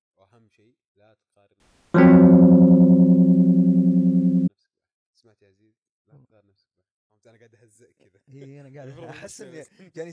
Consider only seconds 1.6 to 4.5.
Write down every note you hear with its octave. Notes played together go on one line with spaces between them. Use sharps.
F3 F#3 C4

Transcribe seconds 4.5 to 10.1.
نفسك بأحد سمعت يا عزيز لا. تقارن نفسك بأحد فهمت أنا قاعد اهزئك كذا اي أنا قاعد أحس إني. جاني